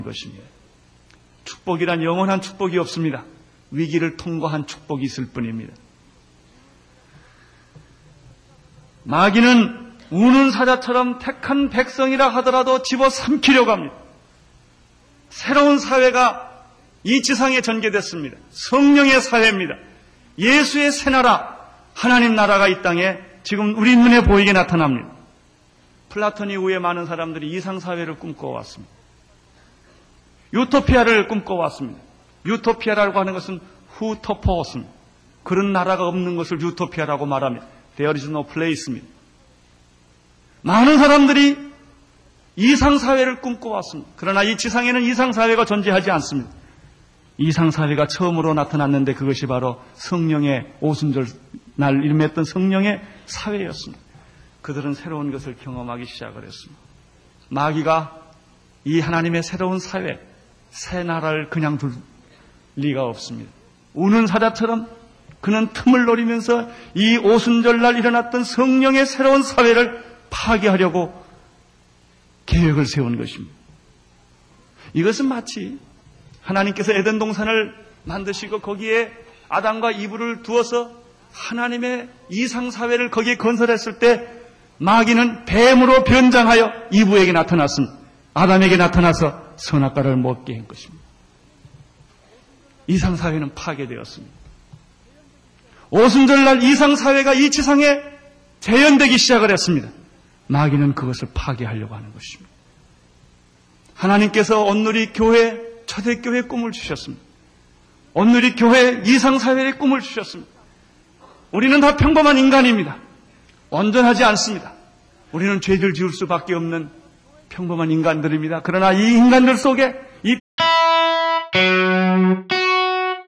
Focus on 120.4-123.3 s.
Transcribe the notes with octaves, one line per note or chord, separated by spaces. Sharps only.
E4
F#3
F#4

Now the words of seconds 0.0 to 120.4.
것입니다. 축복이란 영원한 축복이 없습니다. 위기를 통과한 축복이 있을 뿐입니다. 마귀는 우는 사자처럼 택한 백성이라 하더라도 집어 삼키려고 합니다. 새로운 사회가 이 지상에 전개됐습니다. 성령의 사회입니다. 예수의 새 나라, 하나님 나라가 이 땅에 지금 우리 눈에 보이게 나타납니다. 플라톤 이후에 많은 사람들이 이상사회를 꿈꿔왔습니다. 유토피아를 꿈꿔왔습니다. 유토피아라고 하는 것은 후토퍼스입니다. 그런 나라가 없는 것을 유토피아라고 말합니다. There is no place입니다. 많은 사람들이 이상사회를 꿈꿔왔습니다. 그러나 이 지상에는 이상사회가 존재하지 않습니다. 이상사회가 처음으로 나타났는데 그것이 바로 성령의 오순절 날 일했던 성령의 사회였습니다. 그들은 새로운 것을 경험하기 시작을 했습니다. 마귀가 이 하나님의 새로운 사회, 새 나라를 그냥 둘 리가 없습니다. 우는 사자처럼 그는 틈을 노리면서 이 오순절 날 일어났던 성령의 새로운 사회를 파괴하려고 계획을 세운 것입니다. 이것은 마치 하나님께서 에덴 동산을 만드시고 거기에 아담과 이브를 두어서 하나님의 이상 사회를 거기에 건설했을 때 마귀는 뱀으로 변장하여 이브에게 나타났습니다. 아담에게 나타나서 선악과를 먹게 한 것입니다. 이상 사회는 파괴되었습니다. 오순절날 이상 사회가 이 지상에 재현되기 시작을 했습니다. 마귀는 그것을 파괴하려고 하는 것입니다. 하나님께서 온누리 교회, 초대교회 꿈을 주셨습니다. 온누리 교회 이상사회의 꿈을 주셨습니다. 우리는 다 평범한 인간입니다. 온전하지 않습니다. 우리는 죄를 지을 수밖에 없는 평범한 인간들입니다. 그러나 이 인간들 속에, 이